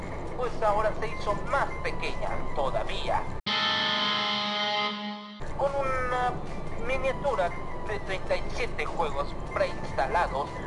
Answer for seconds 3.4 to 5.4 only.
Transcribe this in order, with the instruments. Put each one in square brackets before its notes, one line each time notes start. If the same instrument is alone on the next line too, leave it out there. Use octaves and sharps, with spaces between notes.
[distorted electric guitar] G#3 A4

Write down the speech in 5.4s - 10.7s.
con una miniatura de 37 juegos preinstalados